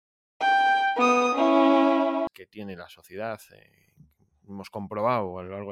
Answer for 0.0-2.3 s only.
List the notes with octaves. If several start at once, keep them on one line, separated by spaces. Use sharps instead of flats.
G5
B3 D#6
C#4 E4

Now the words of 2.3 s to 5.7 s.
que tiene la sociedad, hemos comprobado a lo largo